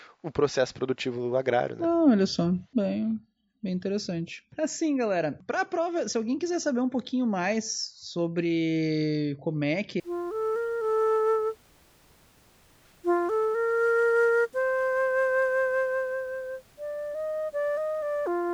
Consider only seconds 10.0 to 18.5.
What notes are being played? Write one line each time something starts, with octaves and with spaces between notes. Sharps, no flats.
F4
A4
A#4
A4
F4
A4
A#4
C5
D5
D#5
D5
D#5
D5
F4